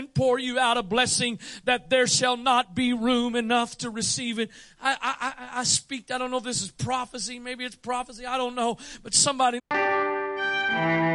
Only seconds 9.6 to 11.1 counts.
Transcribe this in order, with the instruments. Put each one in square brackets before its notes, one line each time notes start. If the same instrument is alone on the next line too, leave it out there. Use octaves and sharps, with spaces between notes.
[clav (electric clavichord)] D4 G4
[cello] G5
E3